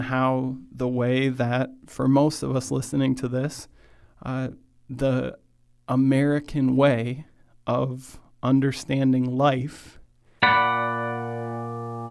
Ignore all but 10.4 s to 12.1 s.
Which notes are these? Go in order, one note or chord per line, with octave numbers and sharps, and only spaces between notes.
A#2 D5 F#5 B5